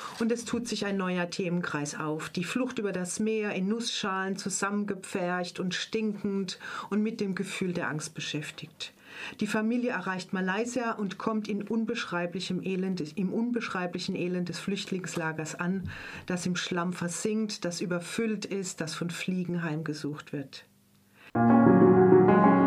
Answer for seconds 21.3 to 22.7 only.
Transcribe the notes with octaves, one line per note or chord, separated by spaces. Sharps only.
A#2
C#4
F#3
F#3
F#4
F#3
G#3
C#4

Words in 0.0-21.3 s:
und es tut sich ein neuer Themenkreis auf. Die Flucht über das Meer in Nussschalen zusammengepfercht und stinkend und mit dem Gefühl der Angst beschäftigt. Die Familie erreicht Malaysia und kommt in unbeschreiblichem Elend, im unbeschreiblichen Elend des Flüchtlingslagers an, das im Schlamm versinkt, das überfüllt ist, das von Fliegen heimgesucht wird.